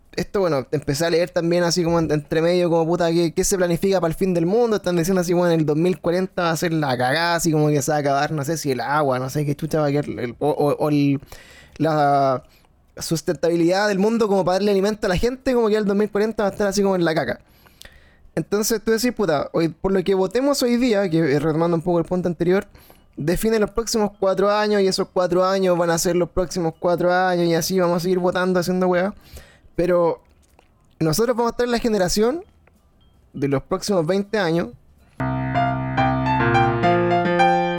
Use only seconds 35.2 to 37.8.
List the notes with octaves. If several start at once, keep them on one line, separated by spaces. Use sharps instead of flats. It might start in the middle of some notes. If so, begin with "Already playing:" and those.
Already playing: C2
C2 F5
C2 G5
A5
A#2
G5
F3 F5
F5
F3
G5